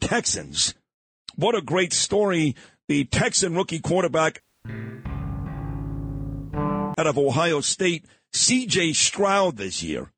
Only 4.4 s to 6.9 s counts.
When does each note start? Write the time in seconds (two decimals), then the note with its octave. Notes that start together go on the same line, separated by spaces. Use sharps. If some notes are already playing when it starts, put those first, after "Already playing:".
4.65 A2 C3
5.04 G#1 C#2 F#2
5.45 G#1 C#2
6.53 E1 D3 E3 G3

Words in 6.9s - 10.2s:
out of Ohio State, C.J. Stroud this year,